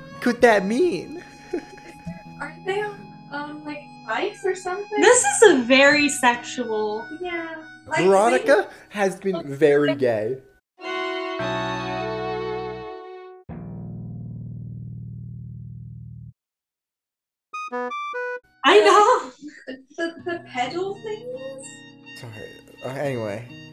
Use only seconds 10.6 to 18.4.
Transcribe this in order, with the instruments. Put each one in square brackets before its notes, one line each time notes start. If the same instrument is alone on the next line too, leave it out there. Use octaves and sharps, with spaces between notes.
[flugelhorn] E4 [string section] F#4 [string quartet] F#5 C6 F6
[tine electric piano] B1 E5 G6 [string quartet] C#4 A5 D#6
[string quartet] A4
[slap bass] D#1 A#1 A#2
[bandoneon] D#6
B3
D6
B4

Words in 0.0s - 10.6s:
could that mean? Aren't they on um like bikes or something? This is a very sexual. yeah. Like Veronica has been very gay.